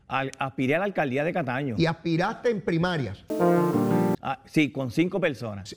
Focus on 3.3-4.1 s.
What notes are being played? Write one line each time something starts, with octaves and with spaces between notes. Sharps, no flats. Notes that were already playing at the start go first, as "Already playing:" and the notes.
Already playing: A3 D#4
F3 A#4
D3
A#2 G3
F3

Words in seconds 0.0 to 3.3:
Al- aspiré a la alcaldía de Cataño. Y aspiraste en primarias.